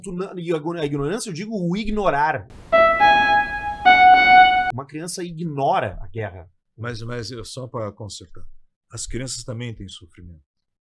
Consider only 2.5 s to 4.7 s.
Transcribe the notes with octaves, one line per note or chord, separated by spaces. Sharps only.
E5
G#5
F#5
F#5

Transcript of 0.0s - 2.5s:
Tu não- e a a ignorância, eu digo o ignorar.